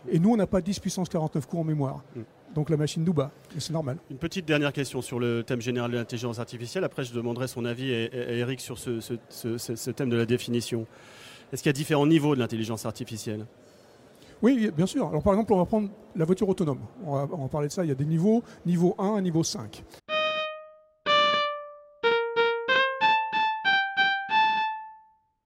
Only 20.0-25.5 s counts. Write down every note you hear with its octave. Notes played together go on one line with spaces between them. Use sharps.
D#5
D5
A#4
A#4
C5
A5
A5
G5
G5
A5